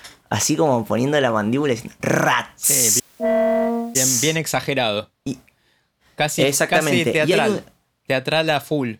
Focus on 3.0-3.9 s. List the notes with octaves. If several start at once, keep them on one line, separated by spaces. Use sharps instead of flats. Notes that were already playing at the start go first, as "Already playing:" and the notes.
A#3 E5